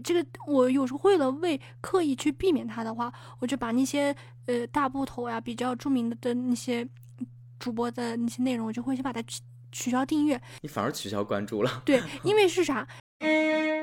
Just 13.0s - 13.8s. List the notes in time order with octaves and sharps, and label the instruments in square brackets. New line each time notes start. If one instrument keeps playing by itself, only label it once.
[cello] D#4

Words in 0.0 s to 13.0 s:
这个我有时候为了为刻意去避免它的话，我就把那些呃大部头呀、比较著名的的那些主播的那些内容，我就会先把它取取消订阅。你反而取消关注了？对，因为是啥？